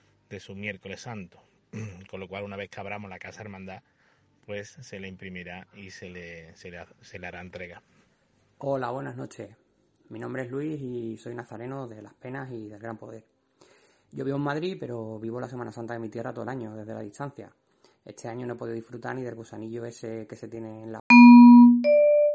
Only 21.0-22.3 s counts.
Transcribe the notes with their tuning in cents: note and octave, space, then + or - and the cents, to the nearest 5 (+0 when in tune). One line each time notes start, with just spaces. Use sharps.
B3 -40
D5 +10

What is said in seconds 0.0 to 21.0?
de su miércoles santo. Con lo cual, una vez que abramos la casa hermandad, pues se le imprimirá y se le, se le, se le hará entrega. Hola, buenas noches. Mi nombre es Luis y soy nazareno de Las Penas y del Gran Poder. Yo vivo en Madrid, pero vivo la Semana Santa de mi tierra todo el año, desde la distancia. Este año no he podido disfrutar ni del gusanillo ese que se tiene en la